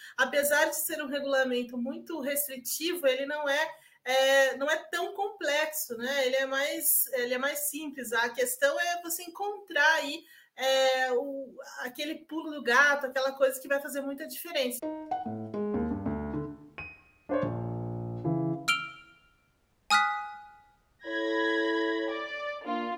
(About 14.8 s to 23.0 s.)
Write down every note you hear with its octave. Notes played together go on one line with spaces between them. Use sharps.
D#4
F#5
A2
G#3
D#2
G2
D2
D3
D#7
D4 C5 C#5
A#1
C#3 E3
E6 F6 D7 F7 G7
G#5 D#6 F6 F#6 B6
E4 A4 C#5 B5 G#6 A#6
D5
A#3 D4 F4